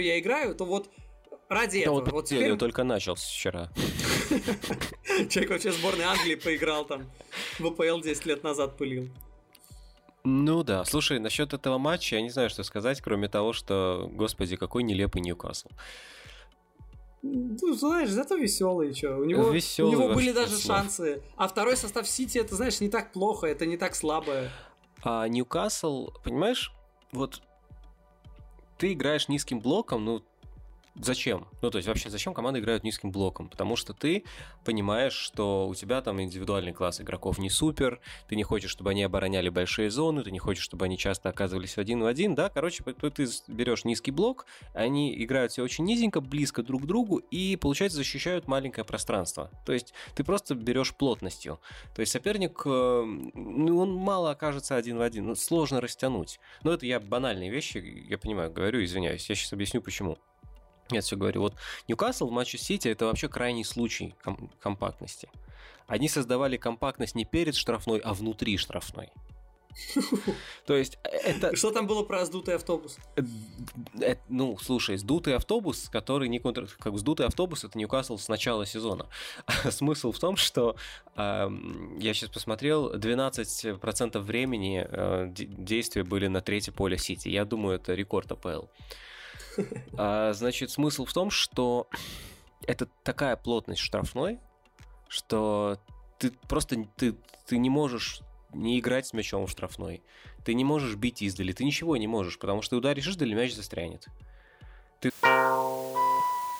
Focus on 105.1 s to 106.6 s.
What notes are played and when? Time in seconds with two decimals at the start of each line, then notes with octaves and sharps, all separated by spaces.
105.23 C3 A#4
105.95 B5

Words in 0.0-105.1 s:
я играю, то вот ради да этого. Он вот теперь... только начал вчера. Человек вообще сборной Англии поиграл там. В АПЛ 10 лет назад пылил. Ну да, слушай, насчет этого матча я не знаю, что сказать, кроме того, что, господи, какой нелепый Ньюкасл. Ну, знаешь, зато веселый, что. У него, веселый у него были даже слов. шансы. А второй состав Сити, это, знаешь, не так плохо, это не так слабо. А Ньюкасл, понимаешь, вот ты играешь низким блоком, ну, Зачем? Ну, то есть вообще зачем команды играют низким блоком? Потому что ты понимаешь, что у тебя там индивидуальный класс игроков не супер, ты не хочешь, чтобы они обороняли большие зоны, ты не хочешь, чтобы они часто оказывались один в один, да, короче, ты берешь низкий блок, они играют все очень низенько, близко друг к другу и, получается, защищают маленькое пространство. То есть ты просто берешь плотностью. То есть соперник, э, ну, он мало окажется один в один, ну, сложно растянуть. Но это я банальные вещи, я понимаю, говорю, извиняюсь, я сейчас объясню почему. Я все говорю, вот Ньюкасл в матче Сити это вообще крайний случай ком- компактности. Они создавали компактность не перед штрафной, а внутри штрафной. То есть э, это... Что там было про сдутый автобус? Э, ну, слушай, сдутый автобус, который не контр... Как сдутый автобус, это Ньюкасл с начала сезона. Смысл в том, что э, я сейчас посмотрел, 12% времени э, действия были на третье поле Сити. Я думаю, это рекорд АПЛ. А, значит, смысл в том, что это такая плотность штрафной, что ты просто ты, ты не можешь не играть с мячом в штрафной. Ты не можешь бить издали, ты ничего не можешь, потому что ты ударишь издали, мяч застрянет. Ты